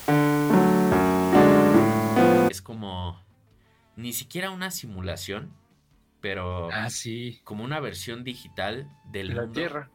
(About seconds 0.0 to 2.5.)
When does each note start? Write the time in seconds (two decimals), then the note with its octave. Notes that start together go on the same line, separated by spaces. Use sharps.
0.08 D3
0.50 F#3 A3
0.92 F#2
1.33 D3 G#3 D4 F#4
1.74 A2
2.16 F3 B3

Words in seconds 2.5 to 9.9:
es como ni siquiera una simulación, pero ah, sí. como una versión digital del de la Tierra.